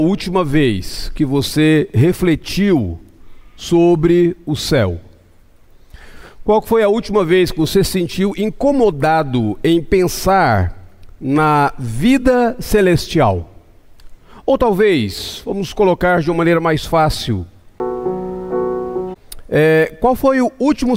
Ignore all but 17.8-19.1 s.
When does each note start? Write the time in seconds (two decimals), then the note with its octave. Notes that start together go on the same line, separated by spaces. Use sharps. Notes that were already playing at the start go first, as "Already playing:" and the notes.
Already playing: B3 F#4 A4
18.05 F#3
18.51 B3 F#4 A4
18.95 F#3